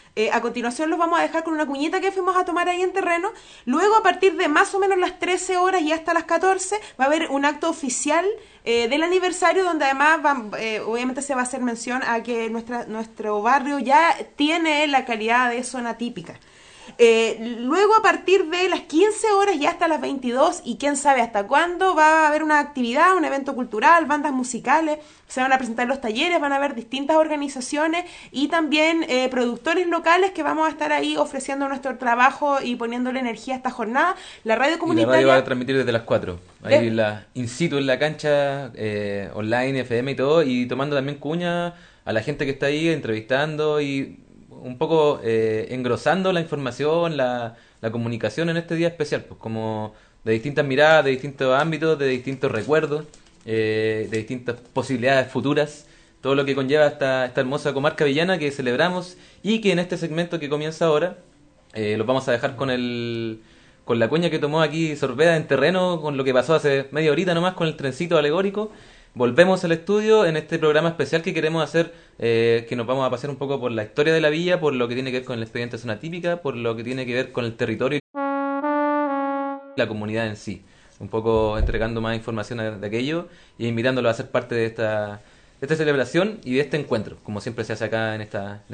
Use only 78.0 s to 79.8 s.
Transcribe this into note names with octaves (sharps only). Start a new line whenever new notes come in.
C#4
D4
C#4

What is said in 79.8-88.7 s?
la comunidad en sí. Un poco entregando más información de aquello y invitándolo a ser parte de esta, de esta celebración y de este encuentro, como siempre se hace acá en, esta, en